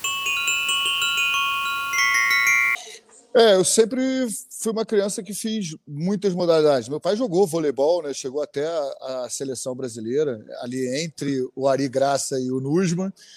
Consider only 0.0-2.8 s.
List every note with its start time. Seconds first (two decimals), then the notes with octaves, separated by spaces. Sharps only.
0.04 C#6 E7 F#7
0.26 D#7 F7
0.37 F6
0.47 E7 F#7
0.69 C#6 E7 F#7
0.85 F7 G7
1.02 F6 E7 F#7
1.17 D#7 F7
1.34 C#6
1.65 F6
1.93 C7
1.98 C#6 B6 C#7
2.14 A#6 C7
2.30 F6 B6 C#7
2.47 C7 D7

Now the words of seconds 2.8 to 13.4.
É, eu sempre fui uma criança que fiz muitas modalidades. Meu pai jogou voleibol, né? Chegou até a, a seleção brasileira, ali entre o Ari Graça e o Nusman,